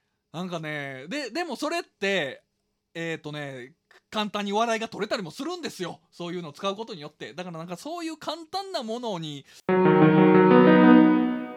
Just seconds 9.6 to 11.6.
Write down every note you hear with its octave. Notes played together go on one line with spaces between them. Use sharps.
F#3
D#3
D#3
F#3
F#3
B3
D#4
B3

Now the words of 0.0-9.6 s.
なんかねででもそれってえっ、とね簡単に笑いが取れたりもするんですよ。そういうのを使うことによって。だからなんかそういう簡単なものに